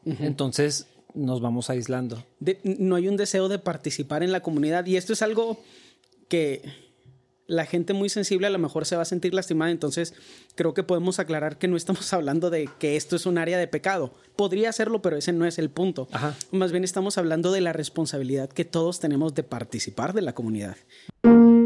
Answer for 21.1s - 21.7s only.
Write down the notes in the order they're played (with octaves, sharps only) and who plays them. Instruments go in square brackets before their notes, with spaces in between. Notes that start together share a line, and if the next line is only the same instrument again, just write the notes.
[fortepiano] A#3